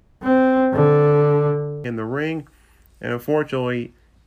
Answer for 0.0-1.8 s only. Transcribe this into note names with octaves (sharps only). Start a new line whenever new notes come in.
C4
D3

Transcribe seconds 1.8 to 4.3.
in the ring. And unfortunately,